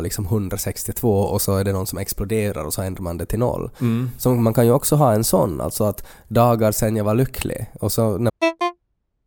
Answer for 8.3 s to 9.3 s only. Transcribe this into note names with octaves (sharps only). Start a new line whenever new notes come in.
E4
F4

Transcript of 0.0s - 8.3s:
liksom 162 och så är det någon som exploderar och så ändrar man det till noll. Så man kan ju också ha en sån, alltså att dagar sen jag var lycklig och så när